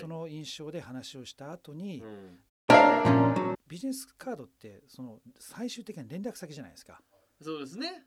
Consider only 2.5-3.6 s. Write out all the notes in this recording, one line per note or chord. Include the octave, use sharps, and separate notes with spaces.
D4 A#4 C#5 E5 F5
A#2 F3 C#4
F#3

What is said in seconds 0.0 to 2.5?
その印象で話をした後に、うん。